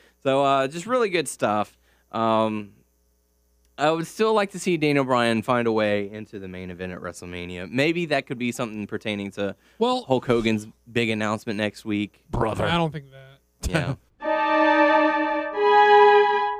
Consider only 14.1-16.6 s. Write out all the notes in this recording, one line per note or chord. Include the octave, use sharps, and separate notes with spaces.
D#4 D5 A5
G#4 G#5 B5